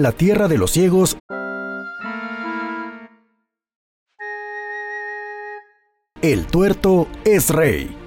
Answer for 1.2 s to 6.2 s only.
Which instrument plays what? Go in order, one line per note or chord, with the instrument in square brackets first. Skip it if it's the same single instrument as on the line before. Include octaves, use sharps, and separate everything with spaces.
[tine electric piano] G3 C4 E5 [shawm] F5
[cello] A3 A#3 [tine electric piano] B5 E6
[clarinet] E4
[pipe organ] G#4 G#5 [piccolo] A#6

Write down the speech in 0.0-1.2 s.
la tierra de los ciegos